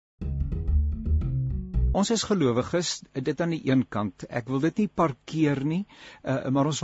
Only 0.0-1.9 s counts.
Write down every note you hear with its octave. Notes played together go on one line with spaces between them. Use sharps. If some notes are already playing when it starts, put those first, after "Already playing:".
C#2
C#4
E2
D2
A3
D#2
C2
F#3
B1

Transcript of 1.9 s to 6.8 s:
ons is gelowiges dit aan die een kant. Ek wil dit nie parkeer nie, uh, maar ons